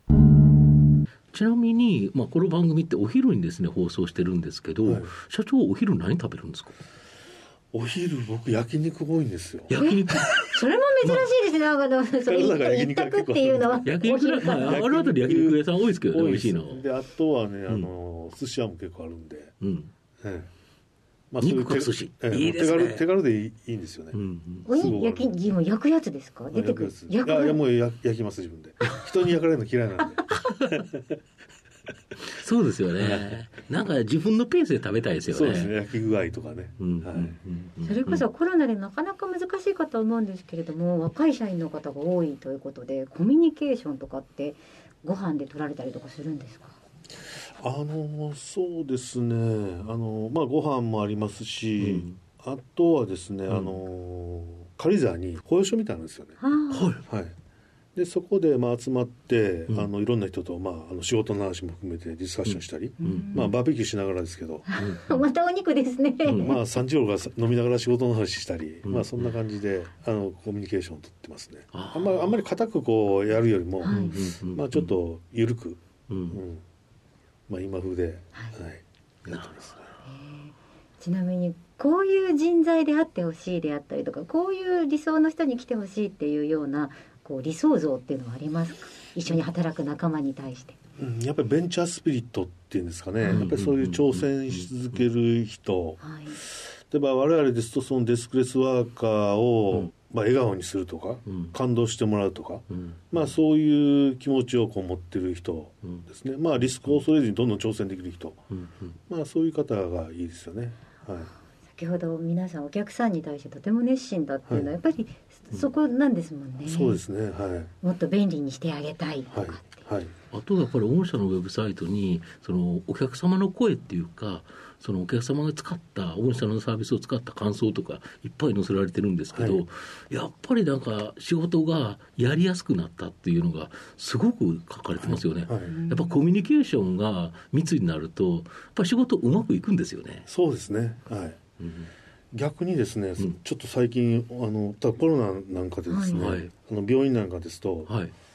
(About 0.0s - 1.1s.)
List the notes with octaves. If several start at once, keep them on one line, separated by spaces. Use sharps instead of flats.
D2 G#3